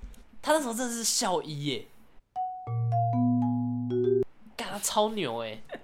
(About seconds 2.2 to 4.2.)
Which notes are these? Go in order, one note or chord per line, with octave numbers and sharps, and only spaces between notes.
F#5
A#2
F5
B3
G#5
F#4
G4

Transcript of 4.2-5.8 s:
干他超牛哎。